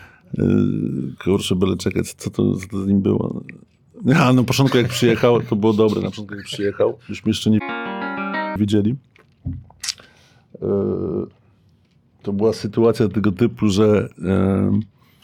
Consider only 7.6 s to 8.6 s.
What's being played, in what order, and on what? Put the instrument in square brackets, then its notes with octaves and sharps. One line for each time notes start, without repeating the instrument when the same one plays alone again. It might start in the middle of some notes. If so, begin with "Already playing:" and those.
Already playing: [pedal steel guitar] C#4 F4
A#3
G3
C#4
G3
C4 D#4